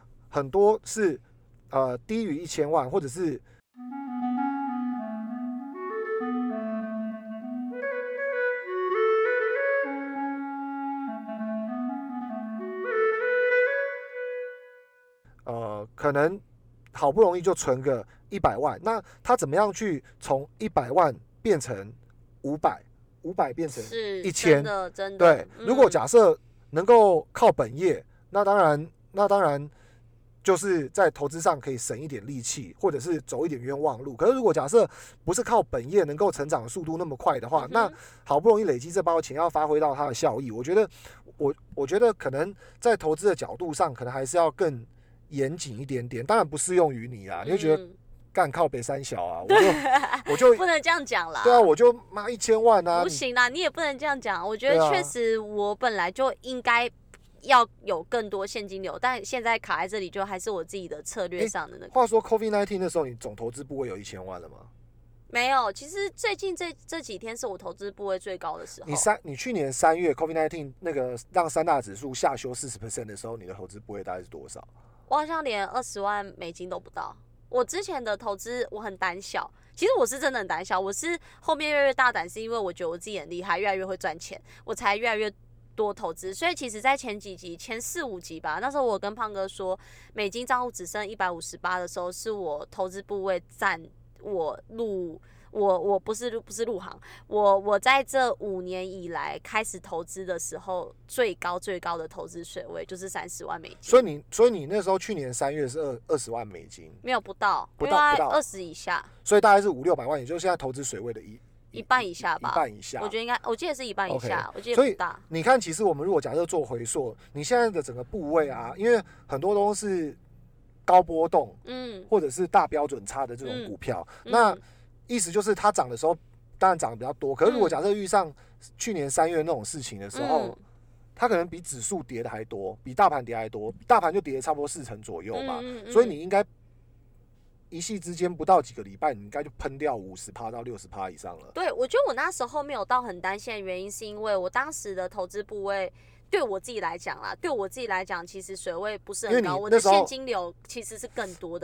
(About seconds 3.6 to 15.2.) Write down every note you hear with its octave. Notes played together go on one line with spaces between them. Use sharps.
B3
C#4
B3
B3
C#4
B3
B3
A3
B3
C#4
F#4
A4
A4
B3
A3
A3
A3
A3
B3
B4
C#5
B4
B4
C#5
B4
F#4
F#4
A4
B4
A4
B4
C#5
C#4
C#4
A3
A3
A3
B3
C#4
B3
B3
A3
F#4
B4
A4
A4
B4
B4
C#5
B4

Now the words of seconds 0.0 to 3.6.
很多是呃低于一千万，或者是